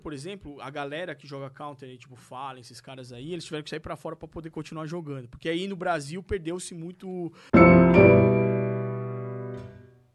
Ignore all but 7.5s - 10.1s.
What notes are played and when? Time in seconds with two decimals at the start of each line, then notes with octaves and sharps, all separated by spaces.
7.53 C2 F3 C4 E4 E6 C#7
7.94 B2 G3 E4 D5 D7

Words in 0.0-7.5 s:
por exemplo, a galera que joga Counter, aí, tipo Fallen, esses caras aí, eles tiveram que sair pra fora pra poder continuar jogando. Porque aí no Brasil perdeu-se muito